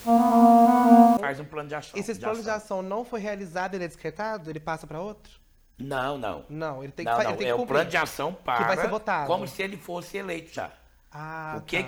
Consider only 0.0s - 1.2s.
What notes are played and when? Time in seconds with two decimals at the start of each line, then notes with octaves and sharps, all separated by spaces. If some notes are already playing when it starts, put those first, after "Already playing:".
0.07 A#3
0.18 B3
0.29 A#3
0.66 B3
0.86 A#3